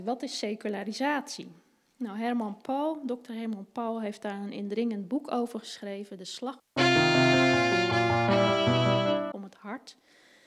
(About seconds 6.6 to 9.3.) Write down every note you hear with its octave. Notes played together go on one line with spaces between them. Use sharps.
C3 F4
D#3
C3
C4
A#2
F#3
A#2 F4
A#2
G3 E4
G3
B2
G3
D4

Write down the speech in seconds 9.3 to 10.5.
om het Hart.